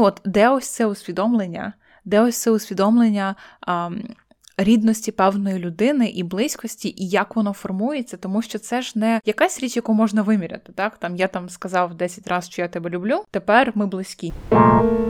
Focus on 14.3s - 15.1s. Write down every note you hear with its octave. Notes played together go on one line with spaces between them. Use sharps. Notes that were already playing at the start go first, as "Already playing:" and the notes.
C2 A#2 F3 G#3 A3
A#3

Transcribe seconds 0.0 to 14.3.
от де ось це усвідомлення, де ось це усвідомлення. А, рідності певної людини і близькості, і як воно формується, тому що це ж не якась річ, яку можна виміряти. Так там я там сказав 10 разів, що я тебе люблю. Тепер ми близькі.